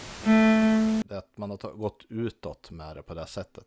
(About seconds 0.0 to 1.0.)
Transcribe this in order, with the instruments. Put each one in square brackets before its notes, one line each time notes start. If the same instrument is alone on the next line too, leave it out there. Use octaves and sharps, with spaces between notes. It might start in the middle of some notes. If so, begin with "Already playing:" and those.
[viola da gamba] A3